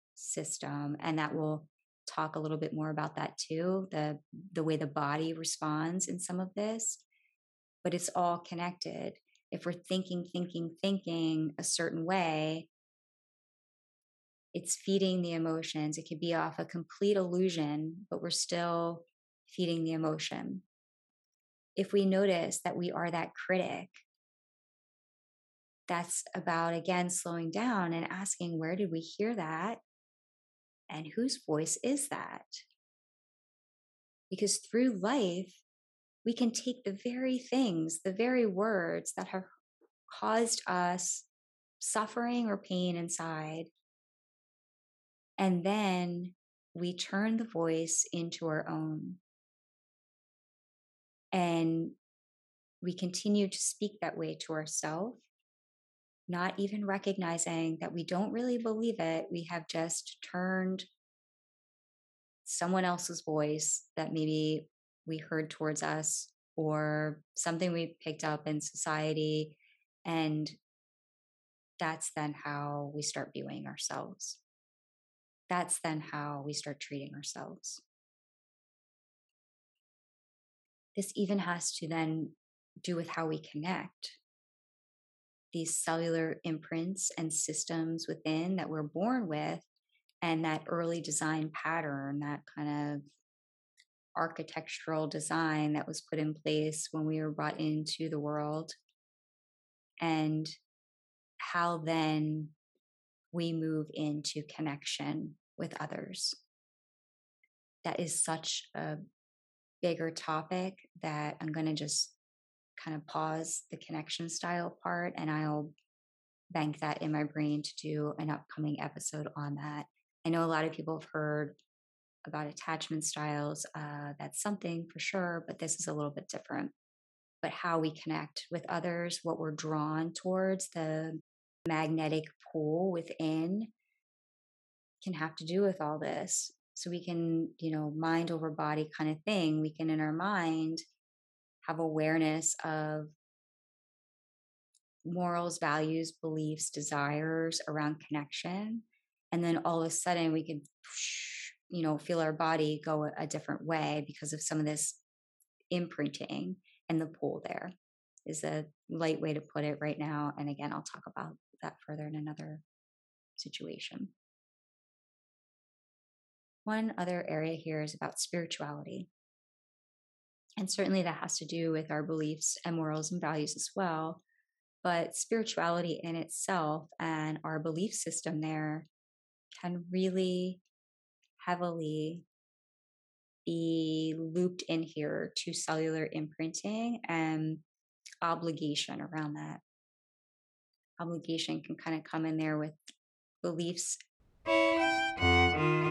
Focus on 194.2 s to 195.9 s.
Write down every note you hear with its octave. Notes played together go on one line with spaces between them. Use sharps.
E4 C#5
G5
F2 F#5
D#3 F4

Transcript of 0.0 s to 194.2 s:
system, and that will talk a little bit more about that too the the way the body responds in some of this but it's all connected. If we're thinking thinking thinking a certain way it's feeding the emotions. It could be off a complete illusion but we're still feeding the emotion. If we notice that we are that critic that's about again slowing down and asking where did we hear that and whose voice is that? Because through life, we can take the very things, the very words that have caused us suffering or pain inside, and then we turn the voice into our own. And we continue to speak that way to ourselves not even recognizing that we don't really believe it. We have just turned someone else's voice that maybe we heard towards us or something we picked up in society. And that's then how we start viewing ourselves. That's then how we start treating ourselves. This even has to then do with how we connect these cellular imprints and systems within that we're born with and that early design pattern that kind of architectural design that was put in place when we were brought into the world and how then we move into connection with others. That is such a bigger topic that i'm going to just kind of pause the connection style part and I'll bank that in my brain to do an upcoming episode on that. I know a lot of people have heard about attachment styles. Uh, that's something for sure, but this is a little bit different. But how we connect with others, what we're drawn towards, the magnetic pull within can have to do with all this. So we can, you know, mind over body kind of thing. We can, in our mind, have awareness of morals, values, beliefs, desires around connection. And then all of a sudden we could, you know, feel our body go a different way because of some of this imprinting and the pull there is a light way to put it right now. And again, I'll talk about that further in another situation. One other area here is about spirituality. And certainly that has to do with our beliefs and morals and values as well. But spirituality in itself and our belief system there can really heavily be looped in here to cellular imprinting and obligation around that. Obligation can kind of come in there with beliefs